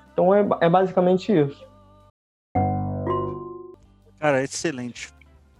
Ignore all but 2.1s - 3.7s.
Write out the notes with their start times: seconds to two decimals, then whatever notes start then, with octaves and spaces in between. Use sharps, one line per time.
2.55 G1 F#5
3.07 F4 F#4 C6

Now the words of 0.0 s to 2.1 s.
então é, é basicamente isso.